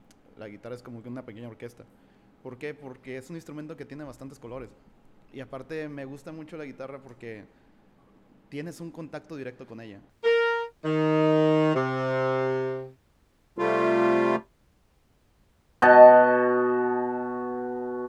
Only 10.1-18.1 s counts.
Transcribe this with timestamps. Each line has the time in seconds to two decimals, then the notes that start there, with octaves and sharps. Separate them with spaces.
10.24 A#4
10.85 D#3
11.75 C3
13.58 C3 G3 A3 F4
15.82 B2 F#4 D#5 A5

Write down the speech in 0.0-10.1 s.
la guitarra es como que una pequeña orquesta. ¿Por qué? Porque es un instrumento que tiene bastantes colores. Y aparte me gusta mucho la guitarra porque tienes un contacto directo con ella.